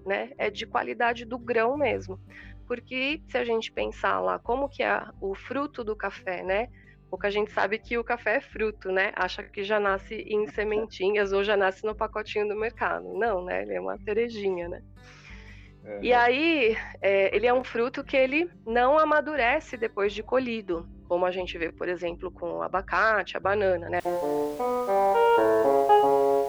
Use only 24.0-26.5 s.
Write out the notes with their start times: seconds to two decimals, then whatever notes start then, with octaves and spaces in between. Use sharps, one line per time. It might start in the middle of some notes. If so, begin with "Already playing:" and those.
24.05 F3
24.22 D3
24.60 B3
24.88 G3
25.14 A#4
25.37 A2
25.64 C#3
25.89 G#4
26.03 C#3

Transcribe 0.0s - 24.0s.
né? É de qualidade do grão mesmo. Porque se a gente pensar lá como que é o fruto do café, né? Pouca gente sabe que o café é fruto, né? Acha que já nasce em sementinhas ou já nasce no pacotinho do mercado. Não, né? Ele é uma cerejinha, né? É. E aí, é, ele é um fruto que ele não amadurece depois de colhido, como a gente vê, por exemplo, com o abacate, a banana, né?